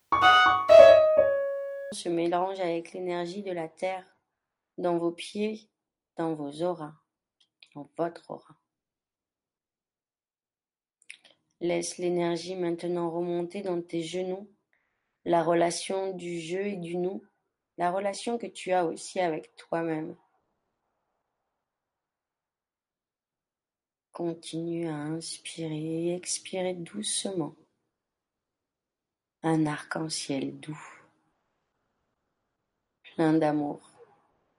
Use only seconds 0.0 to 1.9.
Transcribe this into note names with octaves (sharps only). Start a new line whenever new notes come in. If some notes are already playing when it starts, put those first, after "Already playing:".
C#6
F#5 D#6
C#6
D#5 E5
C#5
D#5
C#5